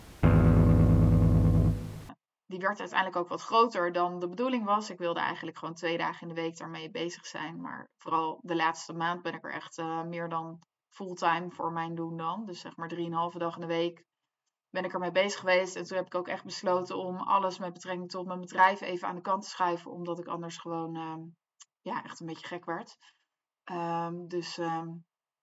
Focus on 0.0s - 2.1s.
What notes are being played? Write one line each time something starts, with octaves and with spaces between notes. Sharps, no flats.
G#1 E2